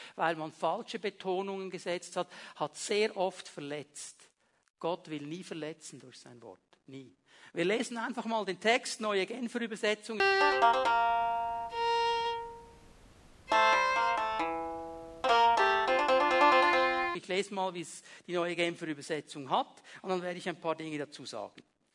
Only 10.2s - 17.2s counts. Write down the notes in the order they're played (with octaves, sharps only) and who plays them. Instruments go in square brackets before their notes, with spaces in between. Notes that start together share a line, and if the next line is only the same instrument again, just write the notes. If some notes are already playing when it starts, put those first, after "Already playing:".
Already playing: [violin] G4
[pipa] D4
C4
A#3
C4
A#3
[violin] A#4
[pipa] A3 [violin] C5
[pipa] G3
A#3
A3
E3
C4
[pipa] A#3 [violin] A#4
[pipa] A3 [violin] G4
[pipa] C4 [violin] F4
[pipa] D4
C4
[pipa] D4 [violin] F4
[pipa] C4
D4
C4
D4
C4